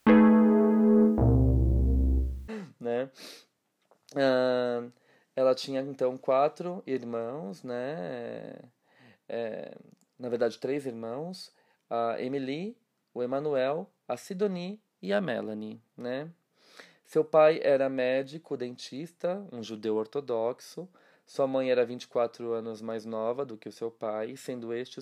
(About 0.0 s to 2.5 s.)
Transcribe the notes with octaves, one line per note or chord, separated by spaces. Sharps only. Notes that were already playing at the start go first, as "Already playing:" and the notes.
A3 D#4 G#4 B4
C2 A#2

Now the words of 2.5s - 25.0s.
né? Uh, ela tinha então quatro irmãos, né? É, na verdade, três irmãos: a Emily, o Emanuel, a Sidonie e a Melanie, né? Seu pai era médico, dentista, um judeu ortodoxo. Sua mãe era 24 anos mais nova do que o seu pai, sendo este o